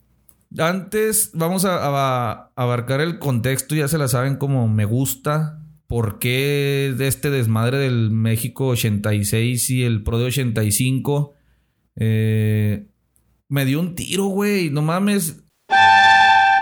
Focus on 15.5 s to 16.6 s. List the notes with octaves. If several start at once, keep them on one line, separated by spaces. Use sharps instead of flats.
G5 A5